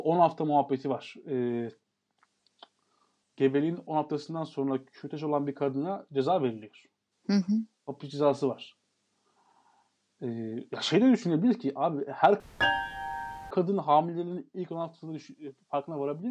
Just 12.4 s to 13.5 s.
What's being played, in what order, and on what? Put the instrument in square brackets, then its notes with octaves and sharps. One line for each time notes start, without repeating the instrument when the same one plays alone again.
[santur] G5 A#5 [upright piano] G#6 F7